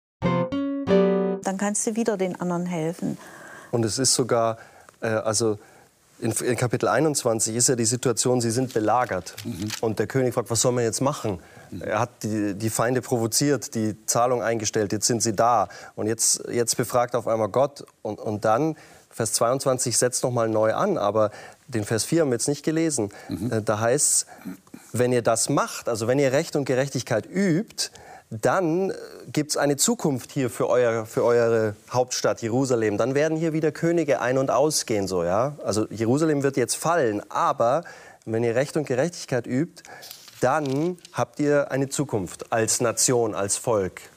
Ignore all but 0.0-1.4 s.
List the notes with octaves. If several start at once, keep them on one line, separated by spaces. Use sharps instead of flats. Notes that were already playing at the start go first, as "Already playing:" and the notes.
C3 F3 B3 C5
C#4
F#3 B3 G4 A4 D5